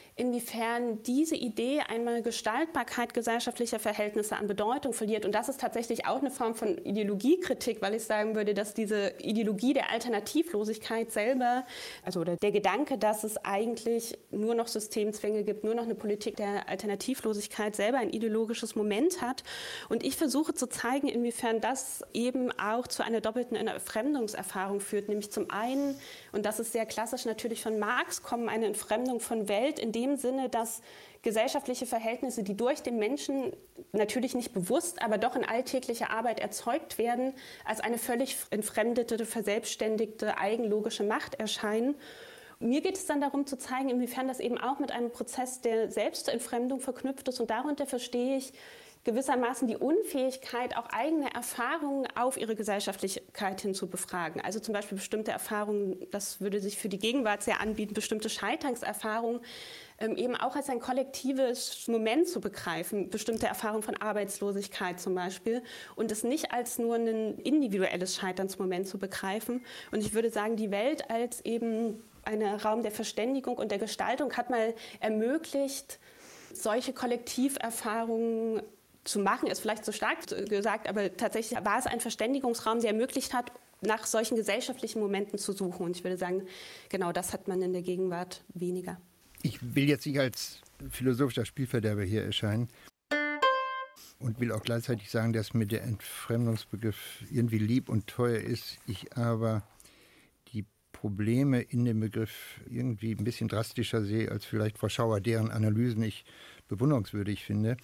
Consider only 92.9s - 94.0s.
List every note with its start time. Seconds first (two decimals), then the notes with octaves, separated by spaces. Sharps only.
93.11 D4
93.42 C5